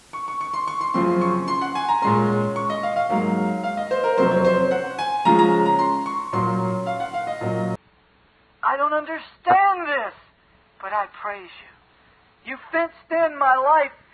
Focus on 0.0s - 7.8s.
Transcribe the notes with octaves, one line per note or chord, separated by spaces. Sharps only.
C#6
C#6
C#6
C6
C#6
C6
F#2 C#3 F3 C4 C6
C#6
C6
F#5
G#5
A#5
A#2 G#3 C#4 C6
C#6
D#5
F5
F5
G#2 F#3 A#3
F5
D#5
C5
A#4
F2 C3 F#3 C#4 C5
C#5
C5
F#5
G#5
C#3 F3 G#3 C#4 A#5
A#5
A#5
C6
C#6
A#2 F#3 A#3 C#4 C6
F5
F#5
F5
D#5
A#2 F#3 C#4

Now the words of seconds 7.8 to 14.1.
I don't understand this, but I praise you. You fenced in my life